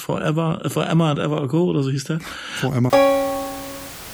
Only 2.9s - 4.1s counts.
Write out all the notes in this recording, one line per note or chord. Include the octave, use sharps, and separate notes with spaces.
C#4 C#5 G5